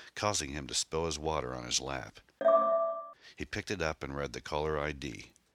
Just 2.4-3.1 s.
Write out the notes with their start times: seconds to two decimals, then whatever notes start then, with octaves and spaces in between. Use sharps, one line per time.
2.41 D5
2.45 E5
2.48 D6